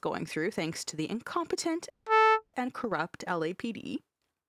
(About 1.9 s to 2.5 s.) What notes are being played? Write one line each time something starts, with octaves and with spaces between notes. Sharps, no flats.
A4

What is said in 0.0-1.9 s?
going through thanks to the incompetent